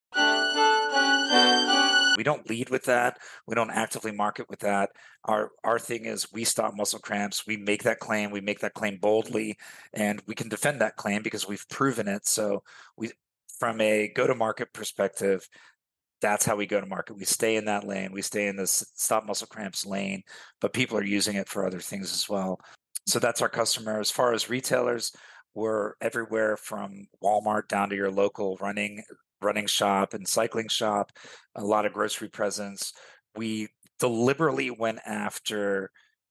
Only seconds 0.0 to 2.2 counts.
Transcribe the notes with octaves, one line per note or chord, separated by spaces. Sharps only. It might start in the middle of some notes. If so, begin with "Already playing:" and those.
A3 D4 G4 F#6
D4 A4
C#4 G4 F#6
B3 D4 F#4 A4 G6
C#4 G4 F#6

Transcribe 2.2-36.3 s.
We don't lead with that. We don't actively market with that. Our our thing is we stop muscle cramps. We make that claim. We make that claim boldly and we can defend that claim because we've proven it. So we from a go to market perspective, that's how we go to market. We stay in that lane. We stay in the stop muscle cramps lane, but people are using it for other things as well. So that's our customer. As far as retailers, we're everywhere from Walmart down to your local running running shop and cycling shop. A lot of grocery presence. We deliberately went after